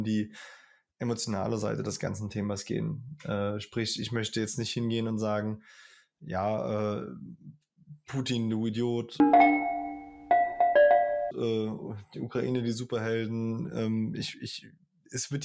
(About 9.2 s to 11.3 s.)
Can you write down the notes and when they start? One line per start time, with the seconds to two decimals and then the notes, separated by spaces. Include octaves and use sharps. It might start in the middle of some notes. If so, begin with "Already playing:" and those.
Already playing: D4 A#4
9.33 F5
9.40 G5
10.31 F5
10.60 F5
10.75 D5
10.91 F5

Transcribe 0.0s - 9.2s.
die emotionale Seite des ganzen Themas gehen. Äh, sprich, ich möchte jetzt nicht hingehen und sagen, ja, äh, Putin, du Idiot,